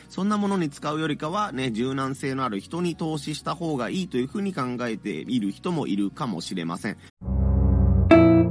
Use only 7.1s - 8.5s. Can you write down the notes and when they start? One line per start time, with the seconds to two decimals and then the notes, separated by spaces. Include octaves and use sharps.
7.24 C2 F#2
8.11 F2 A#2 F3 E4